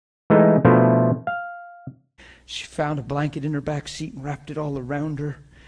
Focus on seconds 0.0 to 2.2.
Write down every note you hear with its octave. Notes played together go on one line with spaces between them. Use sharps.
E3 G#3 A3 D#4
B2 F3 A3 D4 E4 F4
F5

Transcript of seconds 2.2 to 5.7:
She found a blanket in her back seat and wrapped it all around her,